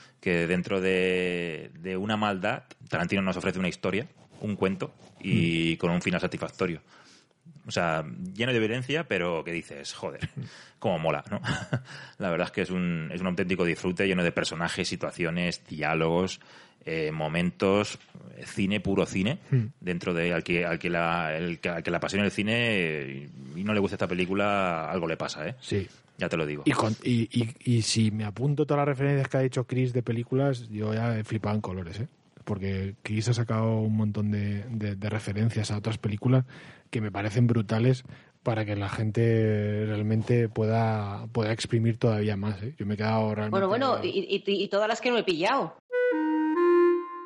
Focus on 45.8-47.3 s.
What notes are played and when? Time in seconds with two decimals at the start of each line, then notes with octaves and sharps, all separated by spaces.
45.92 B4
46.13 D#4
46.55 F4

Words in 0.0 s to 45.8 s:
Que dentro de, de, una maldad, Tarantino nos ofrece una historia, un cuento, y mm. con un final satisfactorio. O sea, lleno de violencia, pero que dices, joder, cómo mola, ¿no? La verdad es que es un, es un auténtico disfrute lleno de personajes, situaciones, diálogos, eh, momentos, cine, puro cine, mm. dentro de al que, al que la, el, al que la apasiona el cine y no le gusta esta película, algo le pasa, ¿eh? Sí. Ya te lo digo. Y, y, y, si me apunto todas las referencias que ha dicho Chris de películas, yo ya he flipado en colores, ¿eh? Porque Chris ha sacado un montón de, de referencias a otras películas que me parecen brutales para que la gente realmente pueda, pueda exprimir todavía más. ¿eh? Yo me he quedado realmente... Bueno, bueno, y, y, y, todas las que no he pillado.